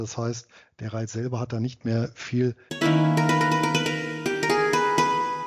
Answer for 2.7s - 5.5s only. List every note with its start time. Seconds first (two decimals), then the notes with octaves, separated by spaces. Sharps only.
2.71 C#5
2.81 D#3 A#3 C#4 E4 B4
3.17 A#4
3.29 B4
3.41 A#4
3.51 B4
3.63 A#4
3.75 B4
3.86 A#4
4.26 G4
4.43 A#4
4.50 G#4
4.73 B4
4.98 B4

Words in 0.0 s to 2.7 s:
Das heißt, der Reiz selber hat da nicht mehr viel